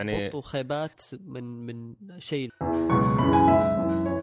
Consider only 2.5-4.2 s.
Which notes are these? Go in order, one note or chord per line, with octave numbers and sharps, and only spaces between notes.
E2 E3
C#2 B2 F#3 C#6
F#2 C#3 E3 B5
G#5
G#2 F#3 E5
F#2 E3
E3 C#5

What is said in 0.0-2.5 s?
يعني- يعني... وخيبات من من شيء